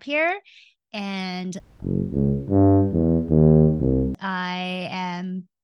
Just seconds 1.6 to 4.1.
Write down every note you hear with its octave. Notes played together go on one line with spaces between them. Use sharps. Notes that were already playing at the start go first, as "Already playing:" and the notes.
F#1
C#2
G2
E2
D#2
C2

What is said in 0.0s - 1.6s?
here. And